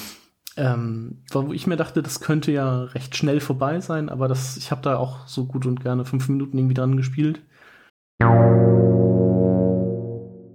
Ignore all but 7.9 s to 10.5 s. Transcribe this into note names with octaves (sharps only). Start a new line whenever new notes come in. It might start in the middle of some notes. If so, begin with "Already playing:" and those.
F#2 A#2